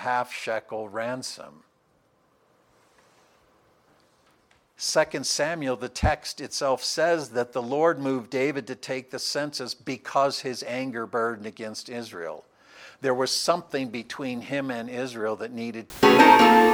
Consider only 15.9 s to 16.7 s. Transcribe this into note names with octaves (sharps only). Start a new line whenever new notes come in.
A3 C#4 F#4 G#4 B4
C#4 D#4 A#4 C5 A5
A#3 F4 A4